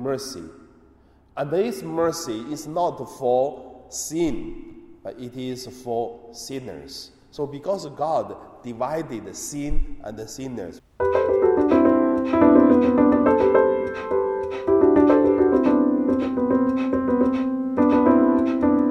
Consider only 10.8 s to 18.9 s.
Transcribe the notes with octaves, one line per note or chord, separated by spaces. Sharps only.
G4 B4
A4 C5
A4
G4 B4
F#4 A4
D4 F#4
C4 E4
C4
E4
B3 D4
C4
B3
C4
B3 D4
B3 D4
A4 C5
G4 B4
A4 C5
G4 B4
E4 G4
D4 F#4
D4 F#4
A4 C5
G4 B4
D4 F#4
C4 E4
B3 D4
C4
C4
B3
C4
C4
B3
C4
B3 D4
B3 D4
C4 E4
B3 D4